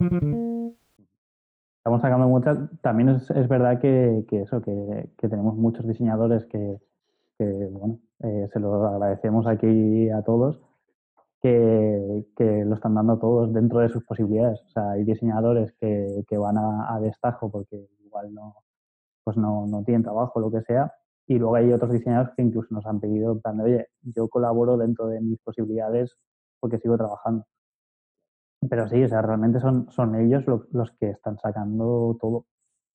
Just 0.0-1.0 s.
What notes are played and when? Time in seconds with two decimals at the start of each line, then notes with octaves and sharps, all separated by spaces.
0.01 F3
0.11 F3
0.22 D3
0.32 A#3